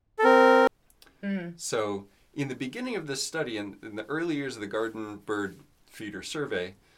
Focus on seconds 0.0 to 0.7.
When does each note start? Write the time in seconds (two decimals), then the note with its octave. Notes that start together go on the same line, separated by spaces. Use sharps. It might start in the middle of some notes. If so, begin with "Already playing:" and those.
0.19 A4
0.24 C4 A#4